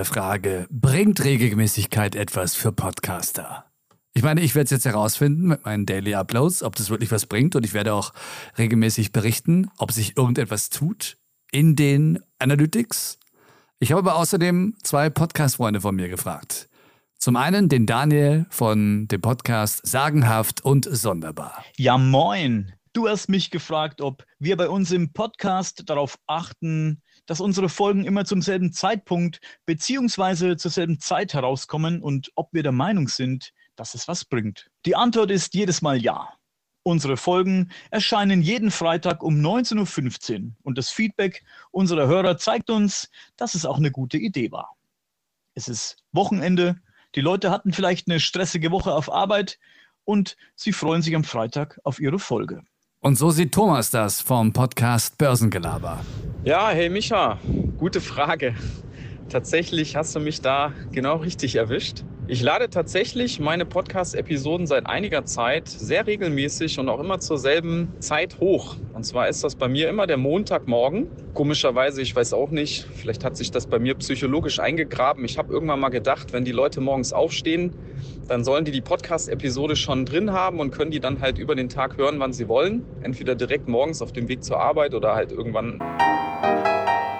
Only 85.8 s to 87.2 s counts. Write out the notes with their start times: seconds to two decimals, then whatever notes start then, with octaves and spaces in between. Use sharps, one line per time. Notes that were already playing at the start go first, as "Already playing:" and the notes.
Already playing: E2 C#3 E3
85.99 G5 A#5
86.43 A#2 G3 A#3 D#5 G5
86.65 E5 G#5
86.87 G5 A#5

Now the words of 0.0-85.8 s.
Frage, bringt Regelmäßigkeit etwas für Podcaster? Ich meine, ich werde es jetzt herausfinden mit meinen Daily Uploads, ob das wirklich was bringt und ich werde auch regelmäßig berichten, ob sich irgendetwas tut in den Analytics. Ich habe aber außerdem zwei Podcast-Freunde von mir gefragt. Zum einen den Daniel von dem Podcast Sagenhaft und Sonderbar. Ja, moin. Du hast mich gefragt, ob wir bei uns im Podcast darauf achten, dass unsere Folgen immer zum selben Zeitpunkt beziehungsweise zur selben Zeit herauskommen und ob wir der Meinung sind, dass es was bringt. Die Antwort ist jedes Mal ja. Unsere Folgen erscheinen jeden Freitag um 19.15 Uhr und das Feedback unserer Hörer zeigt uns, dass es auch eine gute Idee war. Es ist Wochenende die Leute hatten vielleicht eine stressige Woche auf Arbeit und sie freuen sich am Freitag auf ihre Folge. Und so sieht Thomas das vom Podcast Börsengelaber. Ja, hey Micha, gute Frage. Tatsächlich hast du mich da genau richtig erwischt. Ich lade tatsächlich meine Podcast-Episoden seit einiger Zeit sehr regelmäßig und auch immer zur selben Zeit hoch. Und zwar ist das bei mir immer der Montagmorgen. Komischerweise, ich weiß auch nicht, vielleicht hat sich das bei mir psychologisch eingegraben. Ich habe irgendwann mal gedacht, wenn die Leute morgens aufstehen, dann sollen die die Podcast-Episode schon drin haben und können die dann halt über den Tag hören, wann sie wollen. Entweder direkt morgens auf dem Weg zur Arbeit oder halt irgendwann